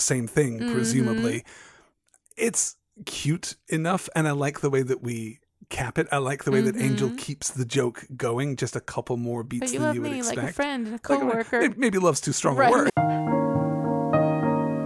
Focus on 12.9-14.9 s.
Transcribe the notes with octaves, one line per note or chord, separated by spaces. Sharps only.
D#3 F5
A#3 C#4
D#3
A#3 C#4
D#3 D#5
A#3 C#4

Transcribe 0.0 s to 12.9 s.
same thing, Mm-hmm. presumably. It's cute enough, and I like the way that we cap it. I like the way that Angel keeps the joke going just a couple more beats Mm-hmm. But you than love you would me expect. like a friend and a Like coworker. it- maybe love's too strong a word.